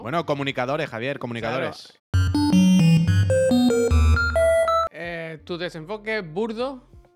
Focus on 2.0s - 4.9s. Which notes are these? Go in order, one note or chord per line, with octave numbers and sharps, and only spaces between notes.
F#2
D4
F#3
E3
G2
C5
B3
A#4
D#2
F6
E5
E6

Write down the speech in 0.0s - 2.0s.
Bueno, comunicadores, Javier, Claro, comunicadores.